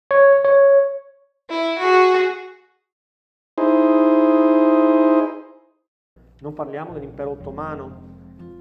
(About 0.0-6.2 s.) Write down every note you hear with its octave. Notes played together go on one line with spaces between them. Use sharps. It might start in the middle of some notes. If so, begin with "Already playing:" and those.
C#5
C#5
E4
F#4 G#4
D#4 E4 G#4 C5